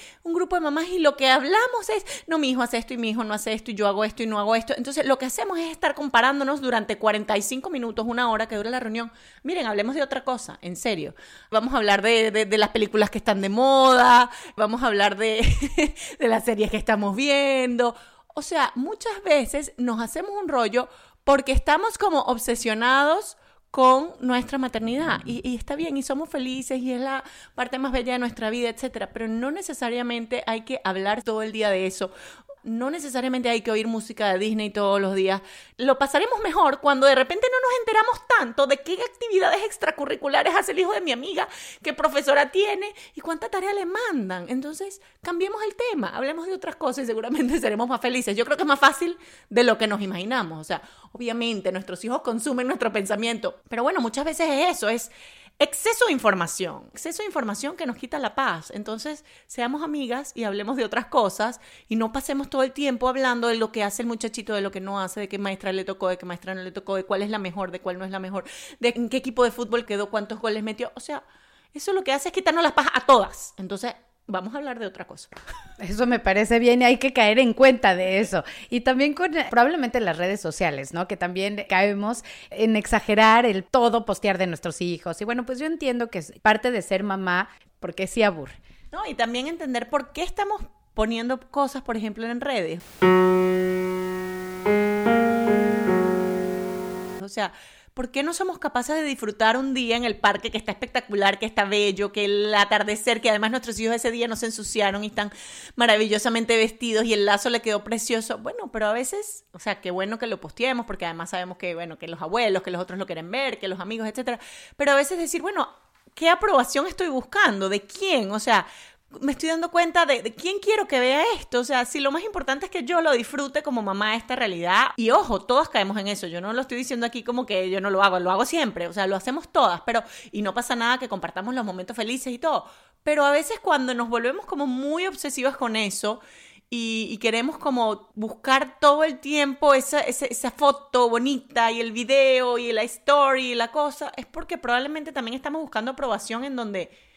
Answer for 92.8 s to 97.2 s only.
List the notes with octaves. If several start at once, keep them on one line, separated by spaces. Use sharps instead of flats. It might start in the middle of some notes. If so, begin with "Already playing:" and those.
F#3
G#3
A#3
G#3
F#3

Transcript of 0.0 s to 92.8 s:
un grupo de mamás y lo que hablamos es, no, mi hijo hace esto y mi hijo no hace esto y yo hago esto y no hago esto. Entonces, lo que hacemos es estar comparándonos durante 45 minutos, una hora que dura la reunión. Miren, hablemos de otra cosa, en serio vamos a hablar de, las películas que están de moda, vamos a hablar de, de las series que estamos viendo. O sea, muchas veces nos hacemos un rollo porque estamos como obsesionados con nuestra maternidad y, y, está bien y somos felices y es la parte más bella de nuestra vida, etcétera, pero no necesariamente hay que hablar todo el día de eso no necesariamente hay que oír música de Disney todos los días. Lo pasaremos mejor cuando de repente no nos enteramos tanto de qué actividades extracurriculares hace el hijo de mi amiga, qué profesora tiene y cuánta tarea le mandan. Entonces, cambiemos el tema, hablemos de otras cosas y seguramente seremos más felices. Yo creo que es más fácil de lo que nos imaginamos. O sea, obviamente nuestros hijos consumen nuestro pensamiento, pero bueno, muchas veces es eso, es exceso de información, exceso de información que nos quita la paz. Entonces, seamos amigas y hablemos de otras cosas y no pasemos todo el tiempo hablando de lo que hace el muchachito, de lo que no hace, de qué maestra le tocó, de qué maestra no le tocó, de cuál es la mejor, de cuál no es la mejor, de en qué equipo de fútbol quedó, cuántos goles metió. O sea, eso lo que hace es quitarnos la paz a todas. Entonces, vamos a hablar de otra cosa. Eso me parece bien y hay que caer en cuenta de eso. Y también con probablemente las redes sociales, ¿no? Que también caemos en exagerar el todo postear de nuestros hijos. Y bueno, pues yo entiendo que es parte de ser mamá porque sí aburre. No, y también entender por qué estamos poniendo cosas, por ejemplo, en redes.